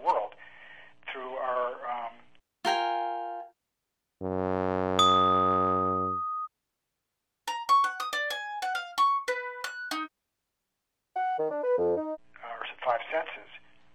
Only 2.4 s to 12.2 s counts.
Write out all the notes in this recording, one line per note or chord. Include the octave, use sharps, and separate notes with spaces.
F4 A#4 G5 G#5
F#2
D#6
A#5
C#6
F#5
D#6
D5
G#5
F#5
F5
C#6
B4
F#6
D#4
F#5
D#3
D4
B4
F2
D#4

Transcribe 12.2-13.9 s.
our five senses.